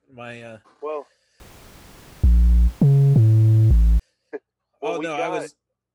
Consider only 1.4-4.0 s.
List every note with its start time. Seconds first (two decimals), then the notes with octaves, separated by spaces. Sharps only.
2.24 A#1
2.82 C#3
3.16 A2
3.71 A1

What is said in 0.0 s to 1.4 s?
My, uh, Well,